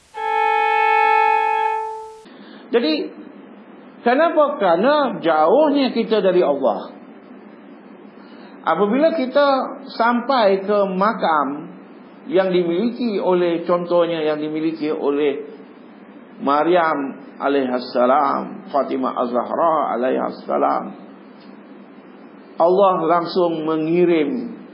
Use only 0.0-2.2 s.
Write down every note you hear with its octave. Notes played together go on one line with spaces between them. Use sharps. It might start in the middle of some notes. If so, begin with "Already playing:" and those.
A4 G#5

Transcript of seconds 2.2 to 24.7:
Jadi kenapa? Karena jauhnya kita dari Allah. Apabila kita sampai ke makam yang dimiliki oleh contohnya yang dimiliki oleh Maryam alaihissalam, Fatimah az-Zahra alaihissalam. Allah langsung mengirim